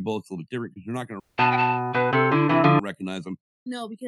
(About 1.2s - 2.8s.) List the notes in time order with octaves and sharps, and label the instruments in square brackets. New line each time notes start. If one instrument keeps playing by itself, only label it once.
[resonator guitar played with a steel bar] B2 [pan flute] A5
[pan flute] G5
A5
[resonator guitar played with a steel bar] B2 [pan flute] B4
[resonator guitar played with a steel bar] C3 [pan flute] A4
[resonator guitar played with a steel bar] D3 [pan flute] E4
[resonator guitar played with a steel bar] C3 E3 [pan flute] E4
[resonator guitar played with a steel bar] D3 F3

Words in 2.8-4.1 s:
to recognize him No, because,